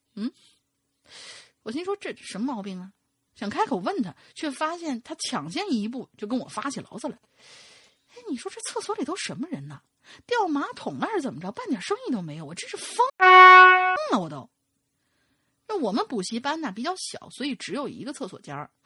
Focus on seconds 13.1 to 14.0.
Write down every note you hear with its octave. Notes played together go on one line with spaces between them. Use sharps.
F#4